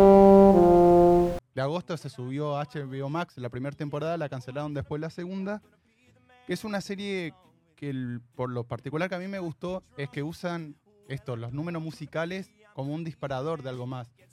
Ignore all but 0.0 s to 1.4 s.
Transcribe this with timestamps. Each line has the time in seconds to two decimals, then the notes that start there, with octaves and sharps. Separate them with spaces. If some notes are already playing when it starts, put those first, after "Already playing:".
Already playing: G3
0.54 F3